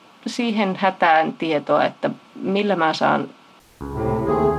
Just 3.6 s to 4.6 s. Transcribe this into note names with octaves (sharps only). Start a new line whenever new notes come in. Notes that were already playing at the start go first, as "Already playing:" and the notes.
C#2
A2 C3
D#2 A3 C4 G#4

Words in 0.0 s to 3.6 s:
siihen hätään tietoa, että millä mä saan